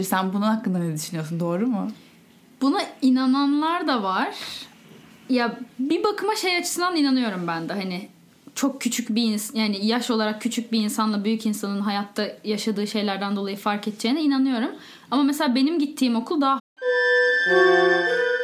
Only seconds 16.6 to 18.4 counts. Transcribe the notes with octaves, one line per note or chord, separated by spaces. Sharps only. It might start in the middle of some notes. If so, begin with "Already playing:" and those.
B4 G6 A6
F3 F#4
A#4 B4